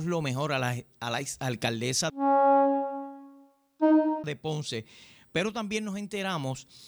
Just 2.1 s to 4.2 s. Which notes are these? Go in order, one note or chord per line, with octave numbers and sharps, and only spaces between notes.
C#4
D#4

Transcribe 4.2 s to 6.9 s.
de Ponce, pero también nos enteramos